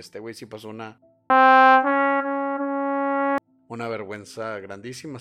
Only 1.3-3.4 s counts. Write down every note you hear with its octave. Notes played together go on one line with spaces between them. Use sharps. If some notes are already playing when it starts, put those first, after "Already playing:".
Already playing: C4
C#4
C#4
C#4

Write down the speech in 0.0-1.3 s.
este güey sí pasó una